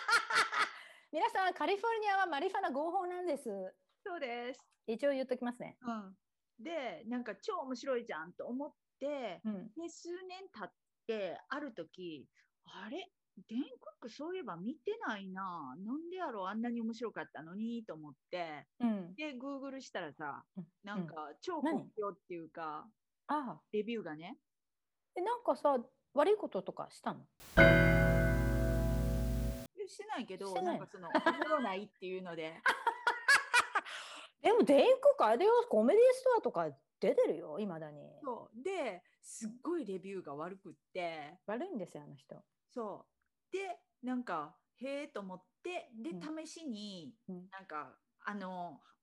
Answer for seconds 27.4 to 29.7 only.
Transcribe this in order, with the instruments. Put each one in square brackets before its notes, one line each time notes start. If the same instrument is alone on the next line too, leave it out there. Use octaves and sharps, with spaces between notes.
[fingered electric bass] A1 B2 [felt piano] E3 F#6 C7 [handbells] C#5 E5 G6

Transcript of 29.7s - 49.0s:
えしてないけどないなんかそのおもろないっていうので。でもデインクックあれよコメディストアとか出てるよいまだに。そう。ですっごいレビューが悪くって。悪いんですよあの人。そう。でなんかへえと思ってでう試しにうん。なんかあの